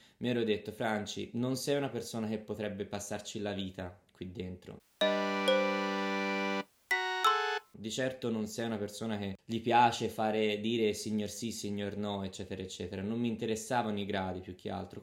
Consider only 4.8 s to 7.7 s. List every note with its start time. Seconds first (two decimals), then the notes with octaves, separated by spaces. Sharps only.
5.01 G3 D4 B4 D#5
5.48 C5
6.91 F#4 A#5 B6
7.24 G#4 A4 F#5 C6 E6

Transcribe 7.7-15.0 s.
Di certo non sei una persona che gli piace fare dire signor sì, signor no, eccetera, eccetera. Non mi interessavano i gradi più che altro.